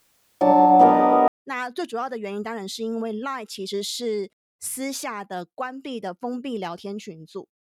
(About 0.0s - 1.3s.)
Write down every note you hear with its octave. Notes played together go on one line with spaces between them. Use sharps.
F#3 D4 A5
B3 G4 A#4 D#5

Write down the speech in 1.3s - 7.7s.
那最主要的原因当然是因为 Line 其实是 私下的关闭的封闭聊天群组。